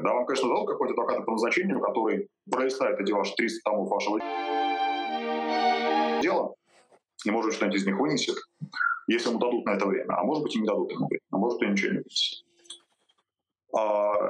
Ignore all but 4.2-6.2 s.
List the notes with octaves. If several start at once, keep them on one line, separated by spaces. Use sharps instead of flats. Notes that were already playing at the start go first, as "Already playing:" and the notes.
Already playing: D4 F4 A4
G5
A#3 D#4 G4
F#5
G#5